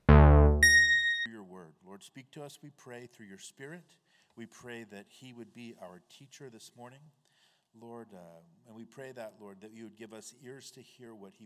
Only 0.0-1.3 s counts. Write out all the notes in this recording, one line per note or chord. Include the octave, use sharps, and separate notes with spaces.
D2
A#6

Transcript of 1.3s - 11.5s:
your word. Lord, speak to us, we pray, through your spirit. We pray that he would be our teacher this morning. Lord, uh, and we pray that, Lord, that you would give us ears to hear what he